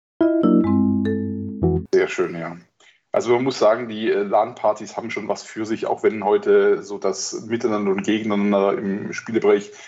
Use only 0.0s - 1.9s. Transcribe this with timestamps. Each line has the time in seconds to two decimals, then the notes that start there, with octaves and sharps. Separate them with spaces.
0.21 E4 F4 D#5
0.43 F#3 A#3 D4 E4
0.64 G2 G#3 C4
1.05 A4
1.62 F2 E3 F#4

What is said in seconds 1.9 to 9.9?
Sehr schön, ja. Also man muss sagen, die äh, LAN-Partys haben schon was für sich, auch wenn heute so das Miteinander und Gegeneinander im Spielebereich